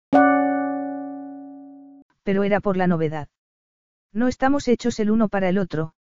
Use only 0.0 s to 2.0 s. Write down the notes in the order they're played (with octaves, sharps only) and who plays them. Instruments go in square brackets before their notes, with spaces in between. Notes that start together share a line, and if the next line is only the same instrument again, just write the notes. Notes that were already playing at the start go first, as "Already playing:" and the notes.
[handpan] C#4 D5 F#5